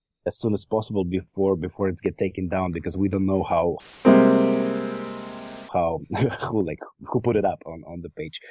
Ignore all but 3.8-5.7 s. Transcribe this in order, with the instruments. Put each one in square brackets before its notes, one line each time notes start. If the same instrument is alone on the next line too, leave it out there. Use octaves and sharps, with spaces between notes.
[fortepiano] C3 G3 G#3 A#3 C4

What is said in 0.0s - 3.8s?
as soon as possible before before it's get taken down because we don't know how